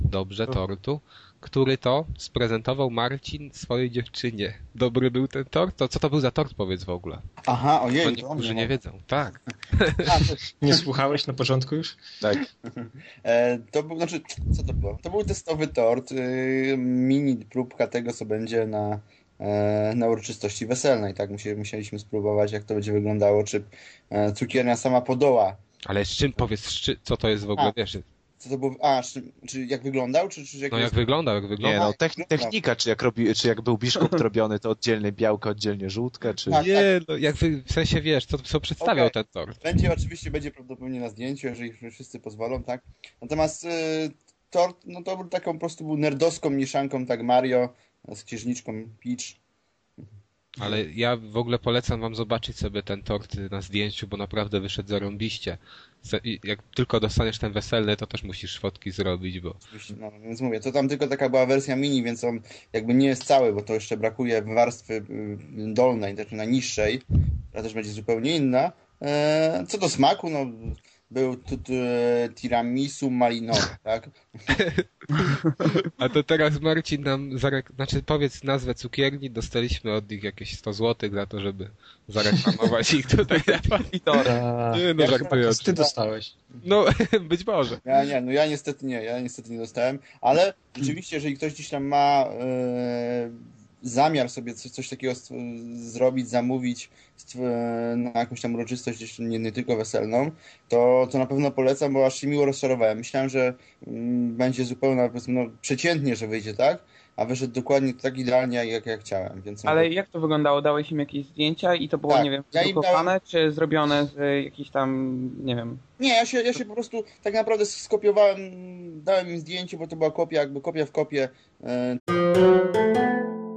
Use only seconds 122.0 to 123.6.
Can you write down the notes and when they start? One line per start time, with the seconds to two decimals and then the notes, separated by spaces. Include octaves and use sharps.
122.08 F3
122.34 F#3
122.74 A3
122.95 B3